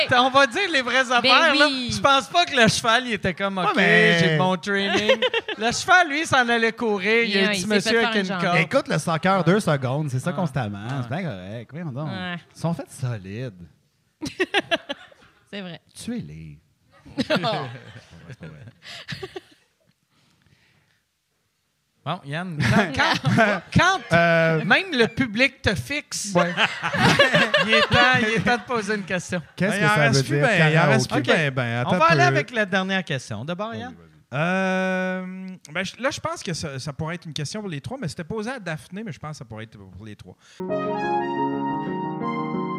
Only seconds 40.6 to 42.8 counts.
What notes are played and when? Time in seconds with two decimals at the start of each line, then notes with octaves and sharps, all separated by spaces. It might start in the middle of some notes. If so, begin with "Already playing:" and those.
Already playing: F#3
40.69 C#3 D#5
40.85 G#3 A#5
40.94 G#5
41.02 F4
41.19 C#4 A#5
41.36 C#3
41.52 G#3
41.70 D#3
41.87 F#3
42.03 D#3
42.20 A#3 C6
42.37 D#3
42.54 F#3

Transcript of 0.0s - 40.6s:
On va dire les vraies affaires. là. oui. Je pense pas que le cheval, il était comme, OK, mais- j'ai bon training. le cheval, lui, s'en allait courir. Il y a un il petit monsieur avec une corde. Écoute le soccer deux secondes, c'est ça constamment. C'est bien correct. Voyons donc. Ouais. Ils sont faits solides. C'est vrai. Tuez-les. Bon, Yann, quand, quand- quand Euh, même le public te fixe, il, est temps, il est temps de poser une question. Qu'est-ce Ben, que ça veut reste plus dire? ben, il en reste plus Ok. ben, ben. On va aller avec la dernière question. D'abord, Yann? Euh, ben, là, je pense que ça, ça pourrait être une question pour les trois, mais c'était posé à Daphné, mais je pense que ça pourrait être pour les trois.